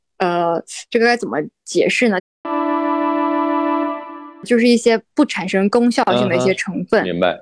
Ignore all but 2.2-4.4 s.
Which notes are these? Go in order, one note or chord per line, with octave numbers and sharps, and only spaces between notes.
D4 E4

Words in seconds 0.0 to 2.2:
呃，这个该怎么解释呢？